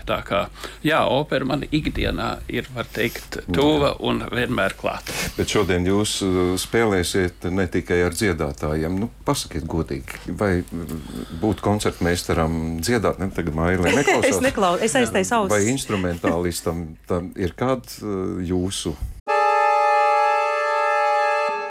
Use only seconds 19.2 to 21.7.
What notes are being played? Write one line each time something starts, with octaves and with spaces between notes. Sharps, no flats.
G#4 A4 D5 G#5 A5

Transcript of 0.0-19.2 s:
Tā kā jā, opera man ikdienā ir, var teikt, tuva un vienmēr klāta. Bet šodien jūs spēlēsiet ne tikai ar dziedātājiem. Nu, pasakiet godīgi. Vai būt koncertmeistaram, dziedāt, ne tagad mailē es neklausos, es aiztaisu ausis. Vai instrumentālistam tam ir kāda uh, jūsu